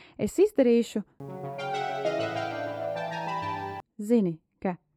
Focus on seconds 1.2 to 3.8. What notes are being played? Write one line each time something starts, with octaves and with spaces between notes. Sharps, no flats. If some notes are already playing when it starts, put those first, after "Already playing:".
Already playing: C#3
F#3
C#3
C#3 F5 G5
C#3 E5 F#5
C#3
E3 D#5 F5
A2 E5 F#5
A2 F5 G5
D4
E3
D4
E3 G5 A5
E3 G#5 A#5
G3 A5 B5
G2 G5 A5
G3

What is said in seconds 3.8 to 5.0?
zini, ka